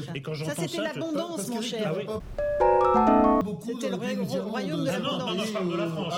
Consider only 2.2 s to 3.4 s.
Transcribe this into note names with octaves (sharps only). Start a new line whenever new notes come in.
D5
F#4 B4 C5 G#5 A#5
D6 E6
A3 F#5 A5
B3 C#4 D#4 A4 D#5 E5
C#6